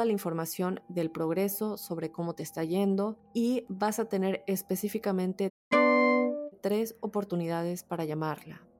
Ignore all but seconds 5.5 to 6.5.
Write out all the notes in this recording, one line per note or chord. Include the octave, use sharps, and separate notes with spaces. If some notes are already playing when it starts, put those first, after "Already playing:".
B3 D4 D5 C6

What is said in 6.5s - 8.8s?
tres oportunidades para llamarla.